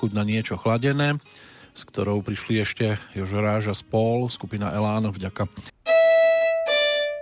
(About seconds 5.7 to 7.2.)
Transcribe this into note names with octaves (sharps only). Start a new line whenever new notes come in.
E5
D5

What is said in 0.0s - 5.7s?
chuť na niečo chladené, s ktorou prišli ešte Jožoráž a spol, skupina Elán vďaka